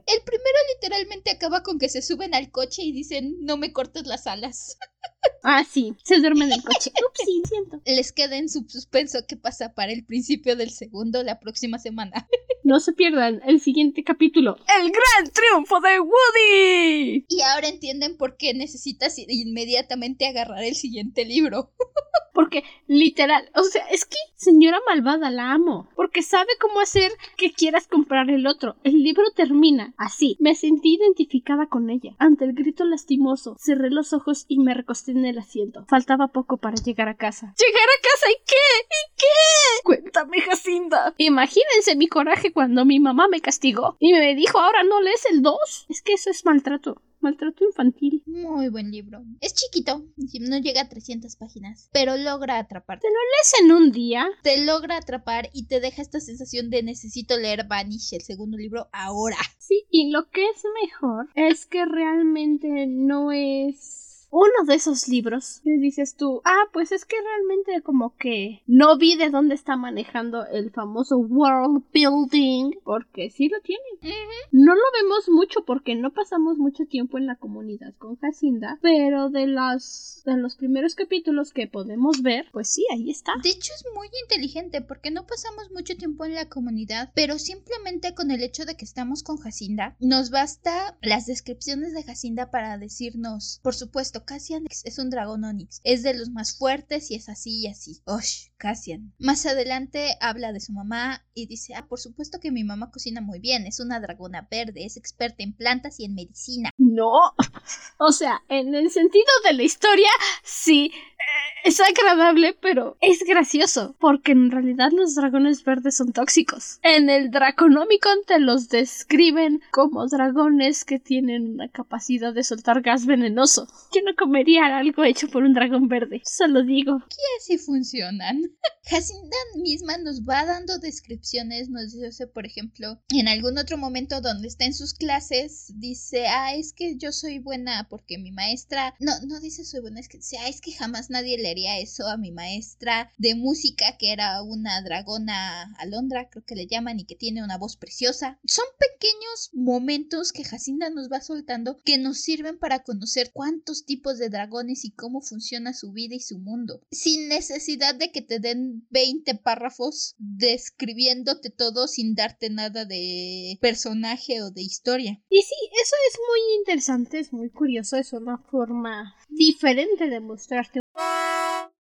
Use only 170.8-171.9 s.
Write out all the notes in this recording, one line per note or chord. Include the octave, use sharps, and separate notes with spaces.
E4 F#4 E5